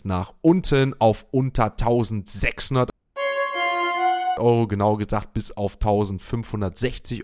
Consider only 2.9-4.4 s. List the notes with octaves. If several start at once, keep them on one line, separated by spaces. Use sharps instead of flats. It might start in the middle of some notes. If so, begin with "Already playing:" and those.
C#5 C6
F4 C6
F#5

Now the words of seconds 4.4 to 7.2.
Euro, genau gesagt bis auf 1560